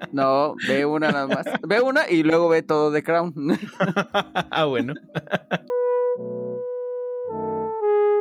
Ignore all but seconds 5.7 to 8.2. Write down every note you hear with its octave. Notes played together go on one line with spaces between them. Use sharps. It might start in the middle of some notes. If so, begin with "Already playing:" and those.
Already playing: B4
B2 F#3 A3 B4
F#2 D#3 A3 A4
G#4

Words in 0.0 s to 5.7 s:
No, ve una nada más. Ve una y luego ve todo de Crown. ah, bueno.